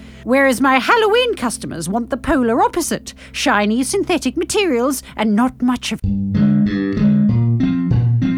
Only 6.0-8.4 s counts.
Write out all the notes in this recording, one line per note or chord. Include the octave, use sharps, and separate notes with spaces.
G2
D3 G#3
G2
D3 G#3
A#2
F3 C4
A#2
F3 C4